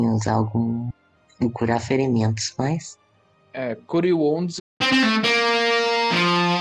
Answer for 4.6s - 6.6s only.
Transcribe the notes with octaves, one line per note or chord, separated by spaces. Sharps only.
C4
C4
A3
A#3
F3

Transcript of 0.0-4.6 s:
em usar algum. em curar ferimentos, mas. É, Cure Wounds